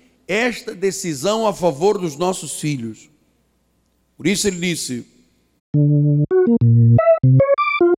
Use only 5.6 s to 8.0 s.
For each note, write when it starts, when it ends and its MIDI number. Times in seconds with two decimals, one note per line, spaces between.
5.74 6.24 50
6.31 6.46 66
6.47 6.56 58
6.61 6.97 46
6.98 7.17 76
7.23 7.39 48
7.40 7.54 73
7.58 7.79 86
7.81 7.94 65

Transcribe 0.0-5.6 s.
esta decisão a favor dos nossos filhos. Por isso ele disse,